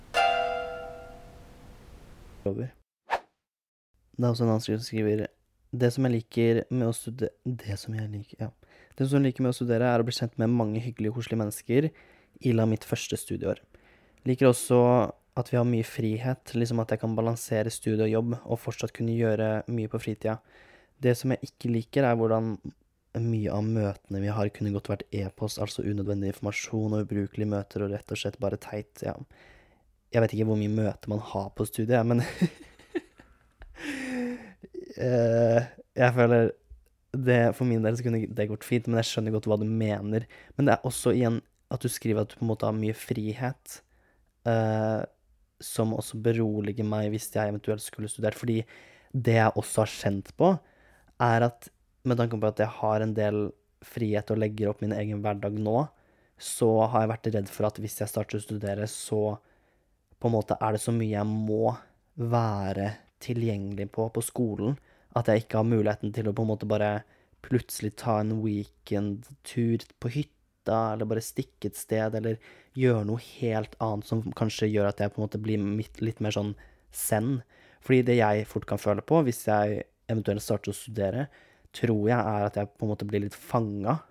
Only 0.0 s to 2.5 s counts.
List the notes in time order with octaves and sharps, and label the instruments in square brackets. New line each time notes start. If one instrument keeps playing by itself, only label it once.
[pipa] B3 E5 F5 G5